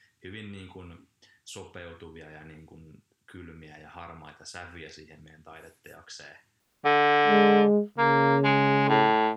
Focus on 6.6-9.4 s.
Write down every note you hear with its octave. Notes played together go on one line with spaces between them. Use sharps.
D3
G#3
C#3 A#3
G#3
A2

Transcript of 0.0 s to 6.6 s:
hyvin niin kuin sopeutuvia ja niin kuin kylmiä ja harmaita sävyjä siihen meidän taideteokseen.